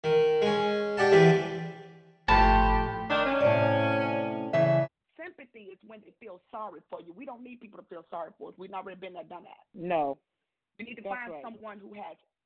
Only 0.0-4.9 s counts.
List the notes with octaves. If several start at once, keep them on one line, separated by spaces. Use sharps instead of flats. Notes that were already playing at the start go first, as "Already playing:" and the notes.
D#3
G#3 C#4
D4 G4 D5 F#5 A5
E2 C3 G3 B4 E5 B5
G1 A2 F3 A3 G4 A5 B5 C6
D#3 D4
C#4
A2 C3 D5
C#3 E3 E5